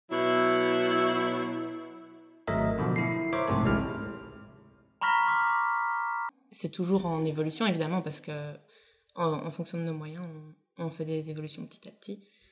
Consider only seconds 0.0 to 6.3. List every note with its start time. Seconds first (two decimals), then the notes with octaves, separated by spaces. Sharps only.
0.11 B2 F#3 E4
2.47 G#1 F#3 A3 A#4 D#5 E5
2.78 B2 D3 F3
2.96 E4 C7
3.33 A#4 C5 C#5 E5 D6
3.48 A#1 G#2 C3 A3 A4
3.63 G#1 C#2 C3 G#3 E4 F6
5.01 A#5 B5 C#6 F6 A#6 B6
5.27 C6 D6 B6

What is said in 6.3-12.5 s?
C'est toujours en évolution, évidemment, parce que en, en fonction de nos moyens, on, fait des évolutions petit à petit.